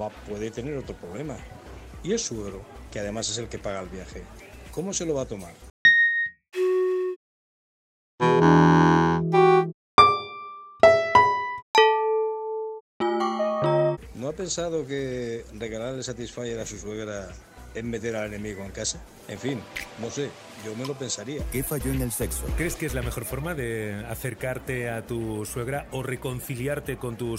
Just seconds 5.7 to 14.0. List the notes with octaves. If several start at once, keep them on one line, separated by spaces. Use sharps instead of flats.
A#6
F#4
B2 E3 G#3 F#4
E2 D4
F#4 G4
D6
E5
B5
A4 A5
A3 F4 G#5
G5 C#6 D6
D#5
D3 F4 A#5